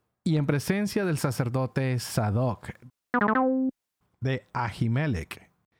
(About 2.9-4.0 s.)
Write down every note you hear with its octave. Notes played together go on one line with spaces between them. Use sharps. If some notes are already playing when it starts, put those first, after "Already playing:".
B3
G#3
A3
C4